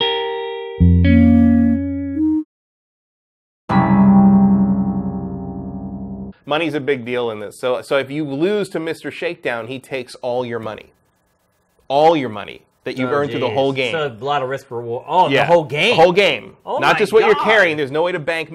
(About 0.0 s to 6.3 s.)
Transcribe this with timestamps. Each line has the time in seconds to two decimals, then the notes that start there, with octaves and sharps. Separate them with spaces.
0.01 G4 A#4
0.80 F2
1.05 A#3 C#4
2.15 D#4
3.69 F#1 C2 G3 C#4 B5 B6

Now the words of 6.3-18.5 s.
Money's a big deal in this. So so if you lose to Mr. Shakedown, he takes all your money. All your money that you've Oh, earned through the whole game. So a lot of risk reward. Oh, yeah. the whole game. Whole game. Oh Not just what you're carrying. There's no way to bank.